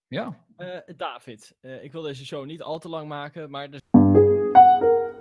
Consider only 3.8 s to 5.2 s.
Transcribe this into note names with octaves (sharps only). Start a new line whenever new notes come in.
G2
G#4
F#5
A#4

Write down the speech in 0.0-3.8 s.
Ja, Eh, David, eh, ik wil deze show niet al te lang maken, maar er